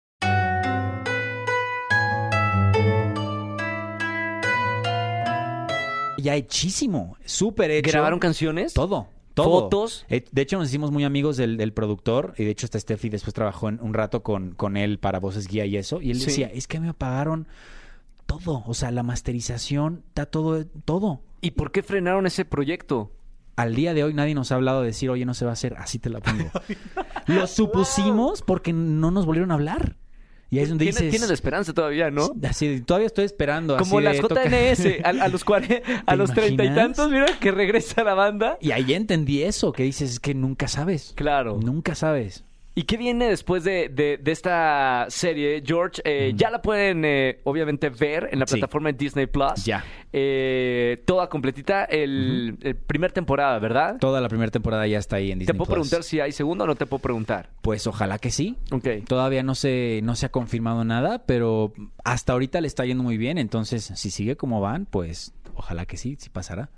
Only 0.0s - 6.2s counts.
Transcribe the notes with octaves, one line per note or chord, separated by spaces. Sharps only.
G2 F#4
F#2
G2 C4
A2
A2 B4
B4
A2 G#5
A2
G#2 E5
G2
G#2 A4
A2
G#2
D5
E4
E4
A2 B4
A#2
A2
F4
A#2
B2 E4
C#3 E5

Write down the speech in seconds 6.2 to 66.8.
ya hechísimo, súper hecho. ¿Grabaron canciones? Todo. Todo. ¿Fotos? Eh, De hecho, nos hicimos muy amigos del, del productor. Y de hecho, hasta Steffi después trabajó en- un rato con, con él para voces guía y eso. Y él Sí. decía, es que me apagaron todo. O sea, la masterización, está todo, todo. ¿Y por qué frenaron ese proyecto? Al día de hoy nadie nos ha hablado de decir, oye, no se va a hacer, así te la pongo. Lo supusimos porque no nos volvieron a hablar. Y ahí es donde dices... tienes esperanza todavía, ¿no? Así, todavía estoy esperando. Como así las de, JNS, a, a los a ¿Te los treinta y tantos, mira, que regresa la banda. Y ahí entendí eso, que dices, es que nunca sabes. Claro. Nunca sabes. ¿Y qué viene después de, de- de esta serie, George? Eh, Ya la pueden, eh, obviamente, ver en la plataforma de Disney Plus. Ya. Eh, toda completita, el, el primer temporada, ¿verdad? Toda la primera temporada ya está ahí en Disney ¿Te puedo Plus. preguntar si hay segunda o no te puedo preguntar? Pues ojalá que sí. Ok. Todavía no se, no se ha confirmado nada, pero hasta ahorita le está yendo muy bien. Entonces, si sigue como van, pues ojalá que sí, sí pasará.